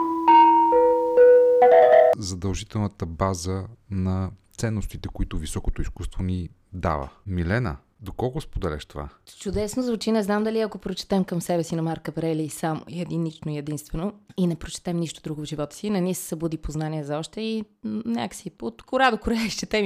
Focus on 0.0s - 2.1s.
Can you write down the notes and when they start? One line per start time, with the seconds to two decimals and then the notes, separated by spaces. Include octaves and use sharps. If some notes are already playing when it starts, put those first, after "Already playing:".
Already playing: E4 B5
0.28 E4 A#5
0.72 B4
1.17 B4
1.62 B4 F#5
1.72 E5
1.82 D#5
1.93 E5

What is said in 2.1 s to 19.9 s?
задължителната база на ценностите, които високото изкуство ни дава. Милена, Доколко споделяш това? Чудесно звучи. Не знам дали ако прочетем към себе си на Марка Брели само единично и единствено и не прочетем нищо друго в живота си, не ни се събуди познание за още и някакси от кора до кора изчетем